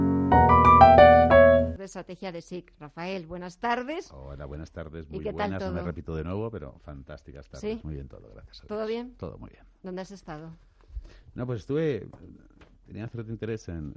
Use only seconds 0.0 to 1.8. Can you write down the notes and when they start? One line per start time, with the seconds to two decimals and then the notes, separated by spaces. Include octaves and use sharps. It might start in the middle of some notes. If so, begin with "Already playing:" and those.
Already playing: F#2 C#3 F#3 A#3
0.32 E2 B2 A#3 F#5 A#5
0.49 B5 D6
0.65 B5 D6
0.81 E5 G5
0.98 D5 F#5
1.30 C#5 E5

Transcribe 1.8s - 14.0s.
de estrategia de SIC. Rafael, buenas tardes. Hola, buenas tardes, ¿Y muy qué tal buenas, no me todo? repito de nuevo, pero fantásticas tardes. ¿Sí? Muy bien todo, gracias. a ¿Todo Dios. bien? Todo muy bien. ¿Dónde has estado? No, pues estuve, tenía cierto interés en,